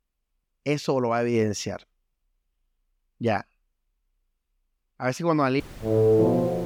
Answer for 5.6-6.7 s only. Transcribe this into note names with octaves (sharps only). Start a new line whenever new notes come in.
A2
B2 F3